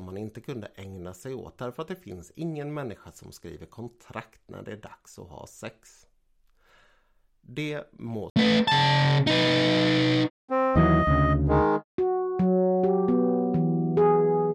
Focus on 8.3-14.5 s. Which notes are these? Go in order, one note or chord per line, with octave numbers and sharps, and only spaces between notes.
A3 B4
C#3 A5
D#4 B4
C4
D#2 E3 F#3 D#5
D2 C#3
D#3 G#3
F#4
F#3
G4
B3
E3
G#4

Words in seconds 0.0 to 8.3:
man inte kunde ägna sig åt därför att det finns ingen människa som skriver kontrakt när det är dags att ha sex. Det må